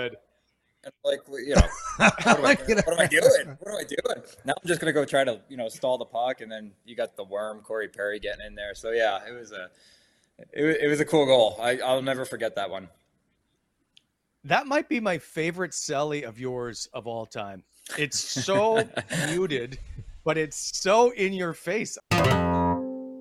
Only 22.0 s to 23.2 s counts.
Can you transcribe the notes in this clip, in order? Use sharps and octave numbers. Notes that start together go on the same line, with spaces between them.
F3
E2
C3
F2